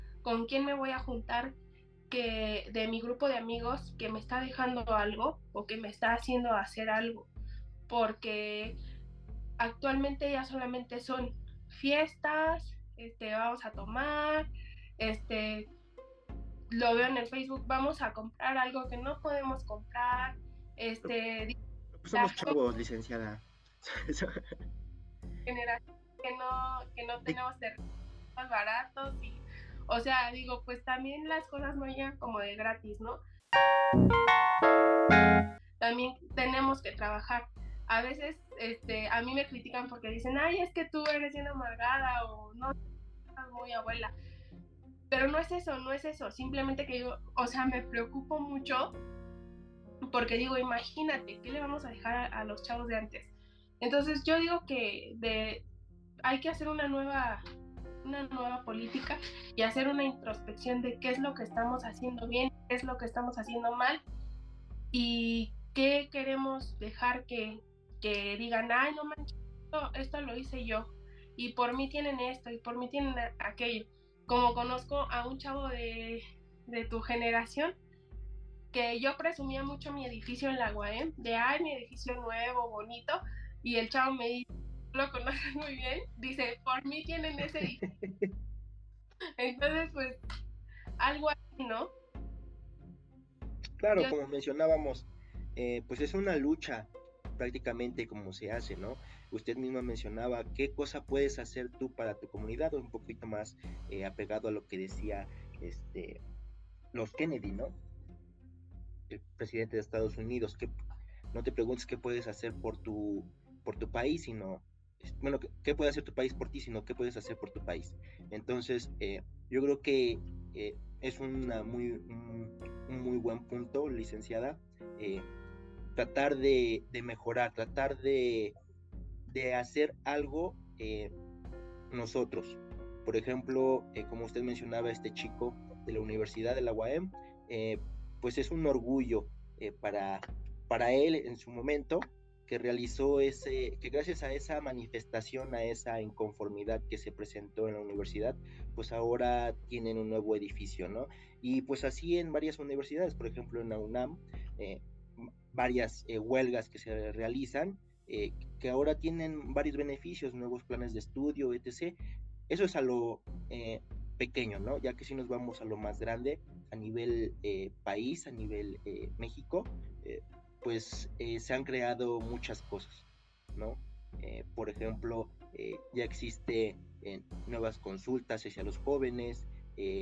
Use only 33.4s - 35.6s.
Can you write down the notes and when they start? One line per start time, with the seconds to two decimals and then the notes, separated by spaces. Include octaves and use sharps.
33.53 C#5 G5 A#5
33.93 B1 F#2 B2
34.10 A#4 C6
34.27 F#5 A5 A#5 C6 C#6 A#6
34.62 E4 A4 C#5 D#5 F5
35.09 F2 G#3 F5 F#5 G#5 A#6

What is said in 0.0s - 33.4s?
con quién me voy a juntar, que de mi grupo de amigos que me está dejando algo o que me está haciendo hacer algo, porque actualmente ya solamente son fiestas, este, vamos a tomar, este, lo veo en el Facebook, vamos a comprar algo que no podemos comprar, este, pues somos chavos, licenciada. que no, que no tenemos más baratos y, o sea, digo, pues también las cosas no llegan como de gratis, ¿no?